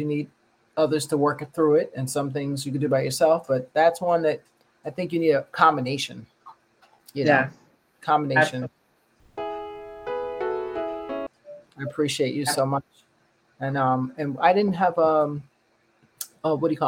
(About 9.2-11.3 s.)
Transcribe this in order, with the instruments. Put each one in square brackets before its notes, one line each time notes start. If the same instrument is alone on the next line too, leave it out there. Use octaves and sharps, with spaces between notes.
[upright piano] E4 G#4
G#4 B4
F#4 A4
E4 G#4
C#4 E4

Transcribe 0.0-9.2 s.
you need others to work it through it and some things you can do by yourself but that's one that i think you need a combination you know? Yes. combination.